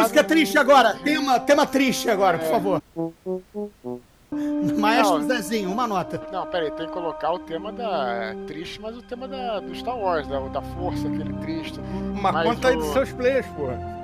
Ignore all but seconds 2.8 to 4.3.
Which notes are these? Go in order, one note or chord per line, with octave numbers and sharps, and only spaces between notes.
E3
F#3
G#3
B2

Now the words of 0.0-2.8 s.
Música no- triste agora. Tema, tema triste agora, por favor.